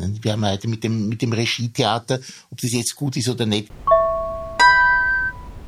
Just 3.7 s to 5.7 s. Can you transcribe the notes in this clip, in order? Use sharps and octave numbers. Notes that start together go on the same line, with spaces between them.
E5 C#6
B5 G6